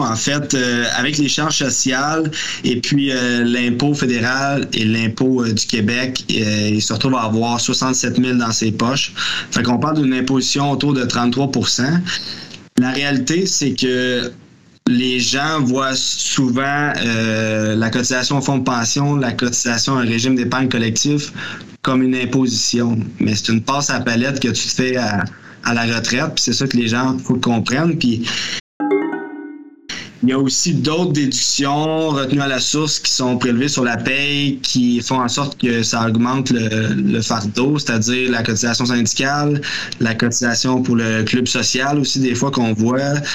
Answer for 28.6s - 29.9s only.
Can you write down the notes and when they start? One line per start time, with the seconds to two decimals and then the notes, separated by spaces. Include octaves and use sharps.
28.80 D4
28.91 G4
29.02 E4
29.12 C#4